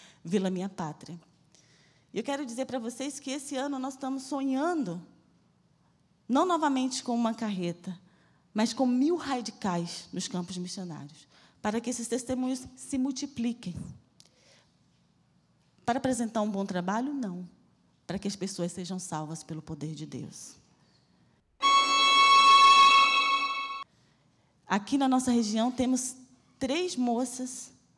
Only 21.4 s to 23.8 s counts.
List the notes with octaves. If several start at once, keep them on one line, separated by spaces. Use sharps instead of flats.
C#6 E6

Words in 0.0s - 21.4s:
Vila Minha Pátria. E eu quero dizer para vocês que esse ano nós estamos sonhando não novamente com uma carreta, mas com mil radicais nos campos missionários, para que esses testemunhos se multipliquem. Para apresentar um bom trabalho? Não. Para que as pessoas sejam salvas pelo poder de Deus.